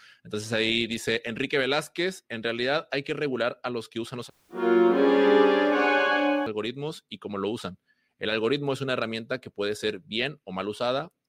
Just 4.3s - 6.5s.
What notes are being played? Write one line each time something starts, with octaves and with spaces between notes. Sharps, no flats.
F#3 A#3 F4 A#4
G3 C#4 D4 G#4 C5 D5
D4 C5 C#5 F#5 G#5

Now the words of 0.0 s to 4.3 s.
Entonces ahí dice Enrique Velázquez, en realidad hay que regular a los que usan los